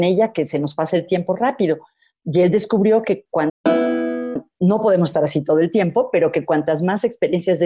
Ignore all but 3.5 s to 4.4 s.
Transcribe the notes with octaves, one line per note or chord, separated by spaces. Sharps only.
B3 E4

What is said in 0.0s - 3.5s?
ella que se nos pasa el tiempo rápido. Y él descubrió que